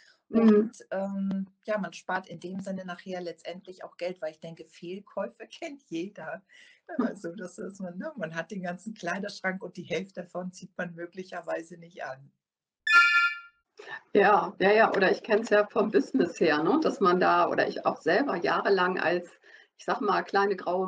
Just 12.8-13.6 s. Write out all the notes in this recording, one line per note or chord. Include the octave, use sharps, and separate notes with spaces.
F6 A6 D7 D#7